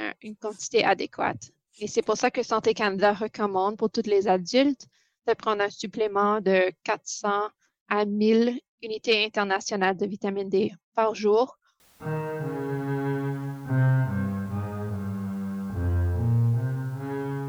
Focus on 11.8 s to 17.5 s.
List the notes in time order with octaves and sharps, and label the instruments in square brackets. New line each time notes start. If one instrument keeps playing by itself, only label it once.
[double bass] D#3
C#3
C3
G2
G#2
G2
F2
A#2
C3
C#3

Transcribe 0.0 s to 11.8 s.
une quantité adéquate. Et c'est pour ça que Santé Canada recommande pour tous les adultes de prendre un supplément de 400 à 1000 unités internationales de vitamine D par jour,